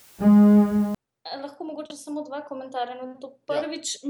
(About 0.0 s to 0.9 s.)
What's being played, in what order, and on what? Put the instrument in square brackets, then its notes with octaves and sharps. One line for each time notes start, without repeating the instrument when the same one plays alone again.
[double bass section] G#3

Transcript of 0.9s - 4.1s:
a lahko mogoče samo dva komentarja. na to. Prvič, ja.